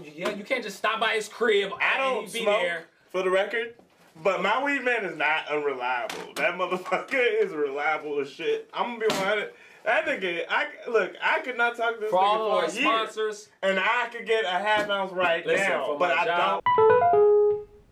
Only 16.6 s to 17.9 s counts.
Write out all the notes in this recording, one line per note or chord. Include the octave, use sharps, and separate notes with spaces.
B5
A4
B4
F5
G#4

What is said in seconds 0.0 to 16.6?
Yeah, you can't just stop by his crib. I don't be smoke, there. for the record, but my weed man is not unreliable. That motherfucker is reliable as shit. I'm gonna be 100. That nigga, I look, I could not talk to this For all nigga for a year, sponsors, and I could get a half ounce right Listen, now, but I job-